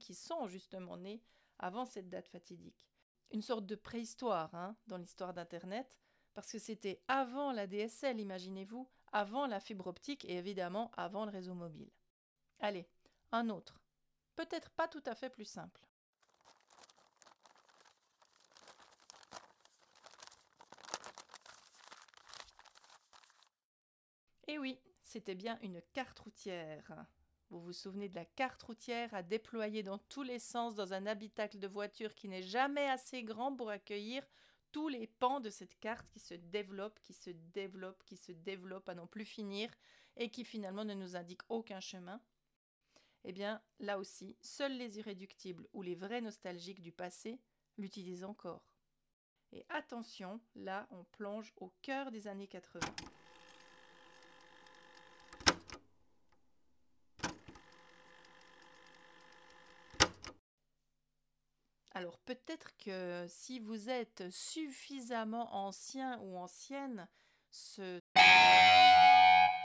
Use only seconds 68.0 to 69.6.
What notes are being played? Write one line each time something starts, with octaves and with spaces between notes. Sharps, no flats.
F#5 G#5